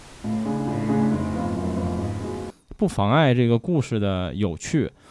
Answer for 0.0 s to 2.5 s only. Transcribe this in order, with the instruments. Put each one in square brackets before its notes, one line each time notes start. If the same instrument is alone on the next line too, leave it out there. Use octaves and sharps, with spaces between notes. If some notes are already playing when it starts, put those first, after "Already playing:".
[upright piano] C#2 [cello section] A2
[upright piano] C#3 G#3 D4 G#4
[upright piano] C#2 [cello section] A2
[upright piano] C#3 G#3 D4 G#4
[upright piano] F1 [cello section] G#2
[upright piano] F2 F3 B3 F4
[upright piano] F1 [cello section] F#2
[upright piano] F2 F3 B3 F4
[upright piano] C#2 [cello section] G#2
[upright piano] B2 G#3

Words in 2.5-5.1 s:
不妨碍这个故事的有趣。